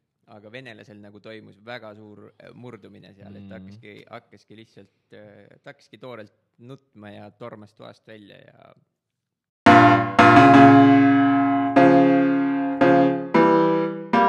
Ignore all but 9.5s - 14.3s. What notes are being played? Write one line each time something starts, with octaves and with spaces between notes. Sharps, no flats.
G2 A#2
G2 A#2
A#2 C#3
A#2 C#3
C#3 F3
C#3 F3
E3 G3
G3 A#3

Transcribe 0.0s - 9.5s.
aga venelasel nagu toimus väga suur äh, murdumine seal, et ta mm. hakkaski, hakkaski lihtsalt, äh, ta hakkaski toorelt nutma ja tormas toast välja ja